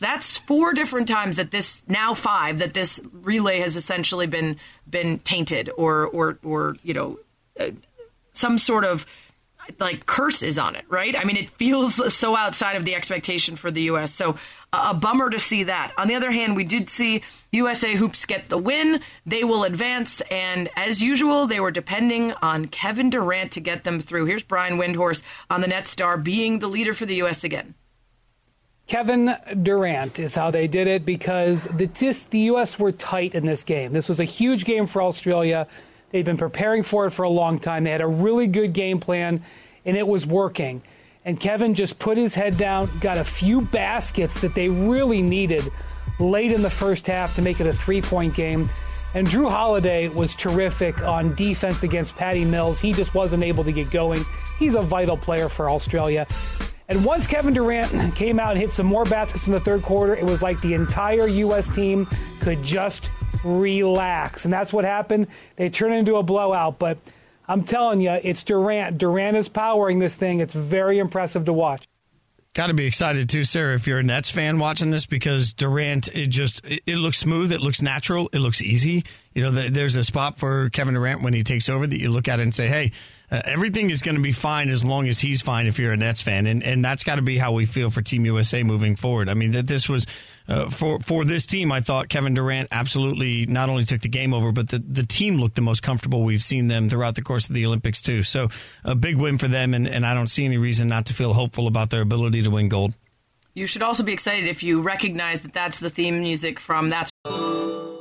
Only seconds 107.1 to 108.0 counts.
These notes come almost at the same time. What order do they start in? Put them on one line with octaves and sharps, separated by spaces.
D3 G3 E3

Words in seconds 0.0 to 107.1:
That's four different times that this now five that this relay has essentially been been tainted or or or you know uh, some sort of like curse is on it, right? I mean, it feels so outside of the expectation for the U.S. So a bummer to see that. On the other hand, we did see USA hoops get the win. They will advance, and as usual, they were depending on Kevin Durant to get them through. Here's Brian Windhorst on the Net Star being the leader for the U.S. again. Kevin Durant is how they did it because the, the U.S. were tight in this game. This was a huge game for Australia. They've been preparing for it for a long time. They had a really good game plan, and it was working. And Kevin just put his head down, got a few baskets that they really needed late in the first half to make it a three point game. And Jrue Holiday was terrific on defense against Patty Mills. He just wasn't able to get going. He's a vital player for Australia. And once Kevin Durant came out and hit some more baskets in the third quarter, it was like the entire U.S. team could just relax. And that's what happened. They turned into a blowout. But I'm telling you, it's Durant. Durant is powering this thing. It's very impressive to watch. Got to be excited too, Sarah, if you're a Nets fan watching this because Durant, it just it, it looks smooth, it looks natural, it looks easy. You know, the, there's a spot for Kevin Durant when he takes over that you look at and say, "Hey, uh, everything is going to be fine as long as he's fine if you're a Nets fan, and and that's got to be how we feel for Team USA moving forward. I mean that this was uh, for for this team. I thought Kevin Durant absolutely not only took the game over, but the the team looked the most comfortable we've seen them throughout the course of the Olympics too. So a big win for them, and, and I don't see any reason not to feel hopeful about their ability to win gold. You should also be excited if you recognize that that's the theme music from That's